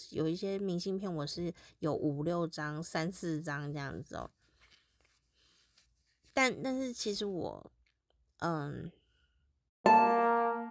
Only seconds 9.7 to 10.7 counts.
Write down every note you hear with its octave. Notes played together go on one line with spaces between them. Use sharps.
A#3 A5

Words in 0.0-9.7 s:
有一些明信片，我是有五六张、三四张这样子哦。但但是其实我，嗯，